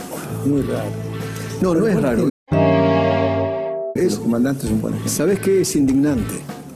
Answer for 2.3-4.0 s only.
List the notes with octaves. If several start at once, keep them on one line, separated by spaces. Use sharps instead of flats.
G2 D#3 F#3 A#3 C#4 G4 D#5 E5